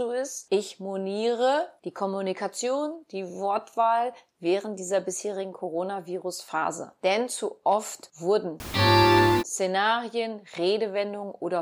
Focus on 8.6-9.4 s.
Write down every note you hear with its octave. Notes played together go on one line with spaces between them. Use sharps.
G#2 B3 D#4 F4 G4 C#5 A5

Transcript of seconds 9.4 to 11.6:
Szenarien, Redewendungen oder